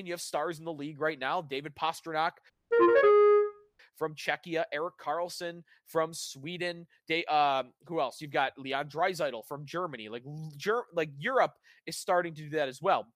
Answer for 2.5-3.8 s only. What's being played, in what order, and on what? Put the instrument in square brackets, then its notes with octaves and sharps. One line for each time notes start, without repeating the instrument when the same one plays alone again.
[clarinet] A#4
F4
A#4
C#5
G#4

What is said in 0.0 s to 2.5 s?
And you have stars in the league right now David Pastrnak